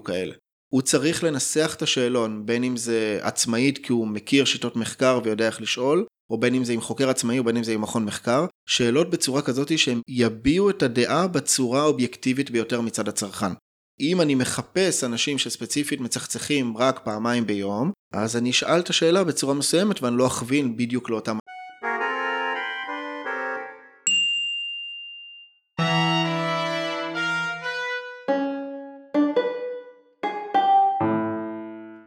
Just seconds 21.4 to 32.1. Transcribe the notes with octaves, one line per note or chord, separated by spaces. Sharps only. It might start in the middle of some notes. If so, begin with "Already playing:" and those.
F#5
A#3 F#4 G#4 A#4
C4 F4 A4 A#4 G#5 A#5
G5 B5 C6
D4 B4 C6
C4 G4 A4 A#4 C5 C#5
F7
E3 E5 F#5 A#5
D4 E4
A#4 F5
B4
C#4
D4
B4
G#4
G4
A2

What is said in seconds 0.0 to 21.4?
כאלה. הוא צריך לנסח את השאלון, בין אם זה עצמאית כי הוא מכיר שיטות מחקר ויודע איך לשאול, או בין אם זה עם חוקר עצמאי או בין אם זה עם מכון מחקר, שאלות בצורה כזאת שהם יביעו את הדעה בצורה האובייקטיבית ביותר מצד הצרכן. אם אני מחפש אנשים שספציפית מצחצחים רק פעמיים ביום, אז אני אשאל את השאלה בצורה מסוימת ואני לא אכווין בדיוק לאותם